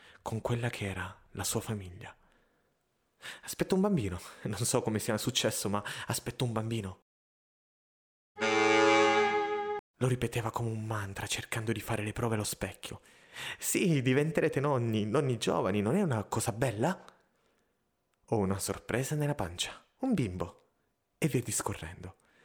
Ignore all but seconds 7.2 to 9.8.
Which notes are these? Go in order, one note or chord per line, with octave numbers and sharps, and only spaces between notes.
A2 G#4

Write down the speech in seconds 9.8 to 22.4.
Lo ripeteva come un mantra, cercando di fare le prove allo specchio. Sì, diventerete nonni, nonni giovani, non è una cosa bella? Ho una sorpresa nella pancia, un bimbo. E via discorrendo.